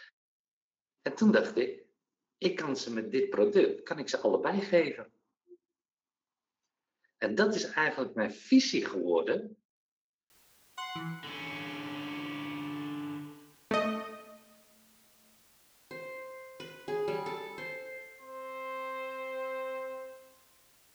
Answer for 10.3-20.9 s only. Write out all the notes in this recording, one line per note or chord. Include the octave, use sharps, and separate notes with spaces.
F#5 C6
E3
D3 C#4
A3 D#5
C5
B4
G#4
G3
A4
C5
C4 C5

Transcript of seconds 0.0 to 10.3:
En toen dacht ik, ik kan ze met dit product, kan ik ze allebei geven. En dat is eigenlijk mijn visie geworden